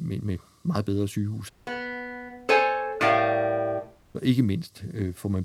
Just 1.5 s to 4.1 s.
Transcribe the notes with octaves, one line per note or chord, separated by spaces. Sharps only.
B3
A4 C5 C#5 G#5
A2 G3 A#4 F5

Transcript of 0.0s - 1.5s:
med, med meget bedre sygehus,